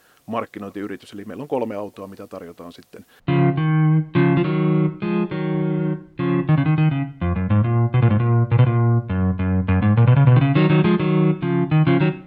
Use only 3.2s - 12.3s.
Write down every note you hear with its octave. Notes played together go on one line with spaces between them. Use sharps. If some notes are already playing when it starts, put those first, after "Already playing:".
C#3 F3
D#3
C#3 F3
F3
D#3 F#3
F3 G#3
D#3 F#3
C#3 F3
D#3
C#3
D#3
D#3
C#3
F2
F#2
G#2
A#2
B2
A#2
G#2
A#2
A#2
B2
A#2
F#2
F#2
F#2
G#2
A#2
B2
C#3
B2
D#3
C#3
D#3 F#3
D#3 F#3
F3 G#3
D#3 F#3
C#3 F3
D#3
C#3 F3
D#3 F#3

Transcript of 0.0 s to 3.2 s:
markkinointiyritys. Eli meillä on kolme autoa, mitä tarjotaan sitten.